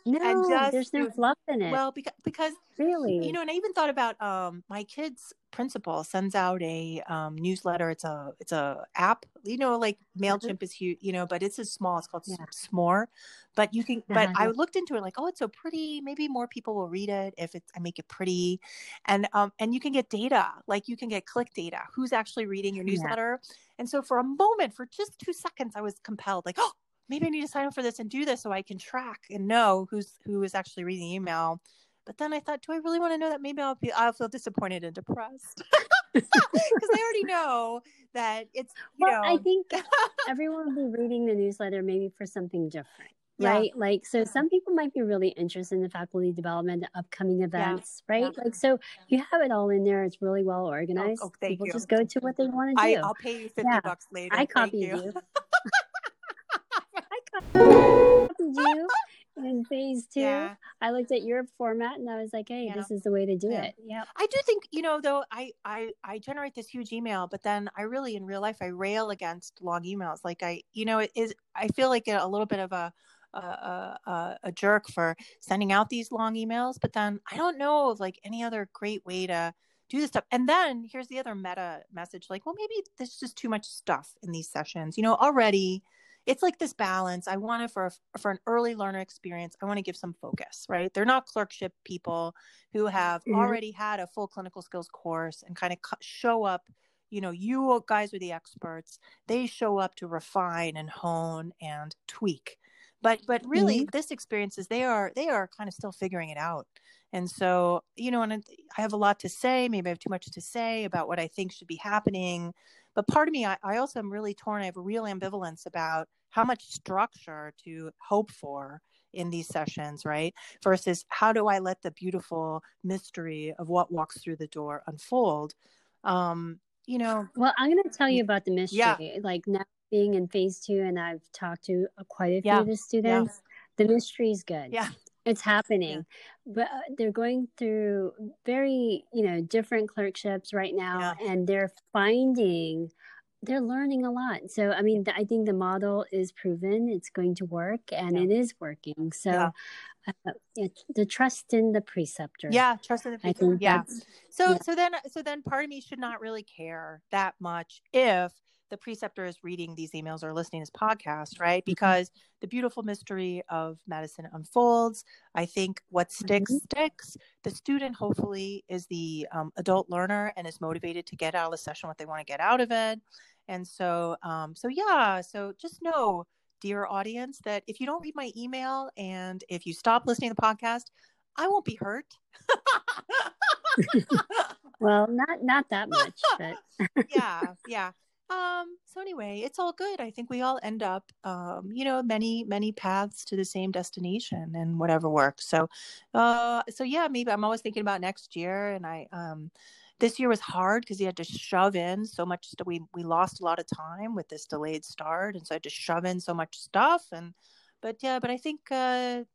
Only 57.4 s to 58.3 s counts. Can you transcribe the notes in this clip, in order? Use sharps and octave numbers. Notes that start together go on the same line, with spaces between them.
F#4
A#4
C#4
G#4
B4